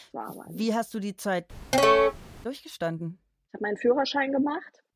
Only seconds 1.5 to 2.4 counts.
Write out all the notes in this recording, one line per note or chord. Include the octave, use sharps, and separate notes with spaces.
A3 C4 C#4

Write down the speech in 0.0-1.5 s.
Wie hast du die Zeit